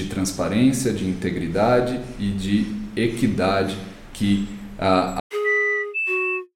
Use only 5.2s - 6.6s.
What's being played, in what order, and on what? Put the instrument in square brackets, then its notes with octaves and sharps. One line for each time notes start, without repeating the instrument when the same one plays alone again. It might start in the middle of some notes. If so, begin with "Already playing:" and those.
[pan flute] G#4
[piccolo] B6
E7
[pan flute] F#4